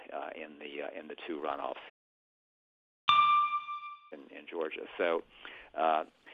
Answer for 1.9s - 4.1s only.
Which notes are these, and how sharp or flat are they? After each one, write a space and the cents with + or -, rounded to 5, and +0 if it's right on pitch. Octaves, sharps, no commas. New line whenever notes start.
D6 +15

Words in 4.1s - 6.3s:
in, in Georgia. So. Uh,